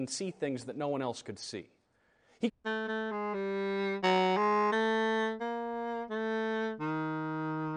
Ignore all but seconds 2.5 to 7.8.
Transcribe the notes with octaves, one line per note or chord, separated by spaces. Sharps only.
A3
A3
G#3
G3
F#3
G#3
A3
A#3
A3
D#3